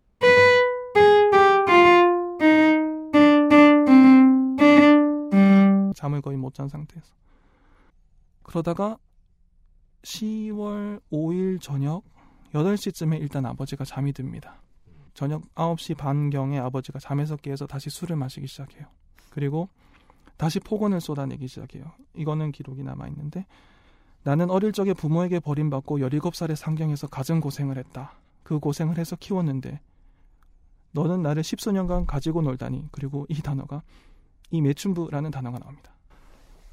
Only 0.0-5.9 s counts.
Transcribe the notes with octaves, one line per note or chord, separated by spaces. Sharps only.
B4
G#4
G4
F4
D#4
D4
D4
C4
D4
G3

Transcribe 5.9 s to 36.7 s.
잠을 거의 못 잔 상태에서. 그러다가 10월 5일 저녁 8시쯤에 일단 아버지가 잠이 듭니다. 저녁 9시 반경에 아버지가 잠에서 깨서 다시 술을 마시기 시작해요. 그리고 다시 폭언을 쏟아내기 시작해요. 이거는 기록이 남아 있는데 나는 어릴 적에 부모에게 버림받고 17살의 상경에서 가진 고생을 했다. 그 고생을 해서 키웠는데 너는 나를 십수년간 가지고 놀다니 그리고 이 단어가 이 매춘부라는 단어가 나옵니다.